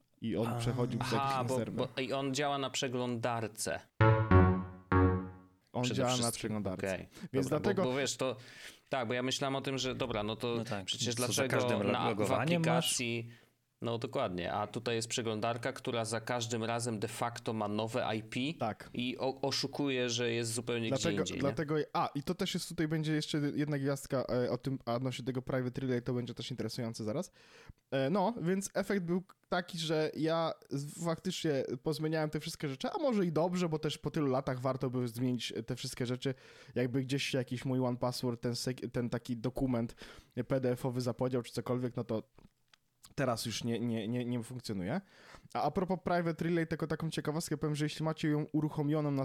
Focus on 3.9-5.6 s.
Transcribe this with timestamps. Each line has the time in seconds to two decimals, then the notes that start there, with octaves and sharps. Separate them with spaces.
4.00 A2
4.31 F#2
4.92 F#2